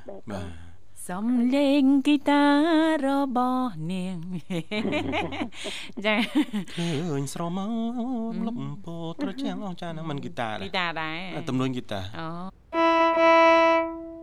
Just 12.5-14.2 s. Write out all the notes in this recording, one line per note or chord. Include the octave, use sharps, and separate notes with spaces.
E4
E4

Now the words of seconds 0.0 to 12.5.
បាទសំលេងហ្គីតារបស់នាងចាឃើញស្រមោលលំពោត្រជាងអស់ចាហ្នឹងមិនហ្គីតាហ្គីតាដែរទំនួញហ្គីតាអូ